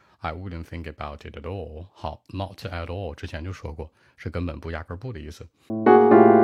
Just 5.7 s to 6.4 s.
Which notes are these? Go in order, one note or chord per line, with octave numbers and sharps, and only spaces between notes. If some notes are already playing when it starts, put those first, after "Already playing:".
Already playing: A2
A#3 F#4 G#4
A2 F4 G4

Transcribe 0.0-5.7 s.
，I wouldn't think about it at all。好，not at all，之前就说过，是根本不、压根不的意思。